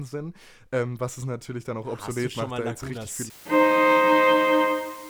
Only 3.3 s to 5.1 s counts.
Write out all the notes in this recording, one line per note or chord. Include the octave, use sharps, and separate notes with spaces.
D#4 C5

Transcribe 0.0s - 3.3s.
sind, ähm, was es natürlich dann auch Hast du obsolet schon macht, mal da jetzt Laguna richtig